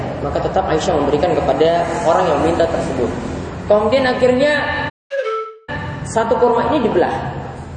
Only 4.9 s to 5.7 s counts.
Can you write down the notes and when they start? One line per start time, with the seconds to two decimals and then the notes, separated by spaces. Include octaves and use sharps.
5.11 C#5
5.17 C5
5.24 A4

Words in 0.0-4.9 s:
Maka tetap Aisyah memberikan kepada orang yang minta tersebut. Kemudian akhirnya